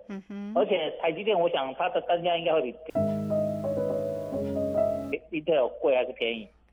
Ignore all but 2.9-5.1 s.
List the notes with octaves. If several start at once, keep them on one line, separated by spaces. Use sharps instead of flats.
G#2 D#3 G#3 E5
D#5
C#5
B4
C#5
F#2 C#3 G#3 C#5
D#5
D#5
E5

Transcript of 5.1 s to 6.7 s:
Intel 贵还是便宜？